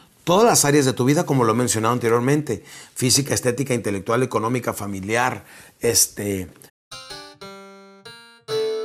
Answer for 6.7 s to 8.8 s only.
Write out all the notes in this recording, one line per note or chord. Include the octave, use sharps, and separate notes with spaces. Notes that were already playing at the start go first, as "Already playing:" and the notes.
C4 F5 G5 D#6
D4 G4 F#5 G#5
G3
A#3
A3 B3 D4 E4 A4 B4